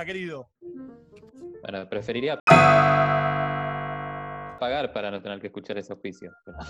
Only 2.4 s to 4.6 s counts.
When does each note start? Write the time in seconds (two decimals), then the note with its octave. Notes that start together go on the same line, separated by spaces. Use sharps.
2.47 G1 E5 F#5 D#6 D#7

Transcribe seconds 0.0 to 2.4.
querido. Bueno, preferiría